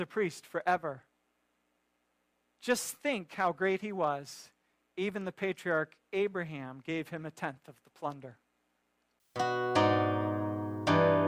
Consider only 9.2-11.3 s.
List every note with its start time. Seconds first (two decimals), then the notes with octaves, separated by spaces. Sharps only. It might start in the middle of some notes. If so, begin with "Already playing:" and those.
9.36 B2 F#4
9.75 G#2 G#3 D#4 D5
10.87 G2 E3 D#4 D5